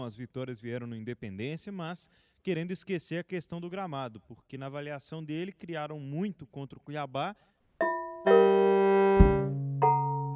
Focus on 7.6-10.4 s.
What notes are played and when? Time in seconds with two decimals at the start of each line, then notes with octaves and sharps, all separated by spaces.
7.81 F4 E5
8.27 G3 A#4 E5
9.20 C#3
9.82 A4 F#5 A#5